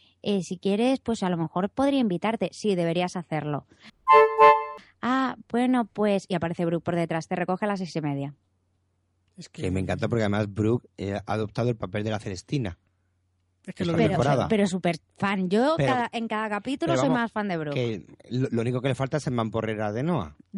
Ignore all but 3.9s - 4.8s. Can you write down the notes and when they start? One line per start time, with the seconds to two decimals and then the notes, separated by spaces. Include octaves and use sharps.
4.08 A4 D5 A5 C6
4.38 A4 D5 A5 C6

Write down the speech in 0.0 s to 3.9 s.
Eh, si quieres, pues a lo mejor podría invitarte. Sí, deberías hacerlo.